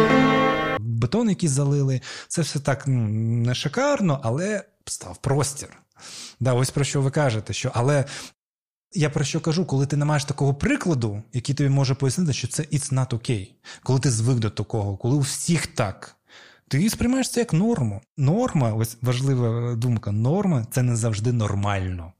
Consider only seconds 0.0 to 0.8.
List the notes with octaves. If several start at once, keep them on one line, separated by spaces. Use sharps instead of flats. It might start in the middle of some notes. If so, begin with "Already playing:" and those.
Already playing: D#3 A3
C4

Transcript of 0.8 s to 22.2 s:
бетон, який залили. Це все так ну, не шикарно, але став простір. Да, Ось про що ви кажете. що, Але я про що кажу, коли ти не маєш такого прикладу, який тобі може пояснити, що це it's not okay. Коли ти звик до такого, коли у всіх так. Ти сприймаєш це як норму. Норма, ось важлива думка, норма це не завжди нормально.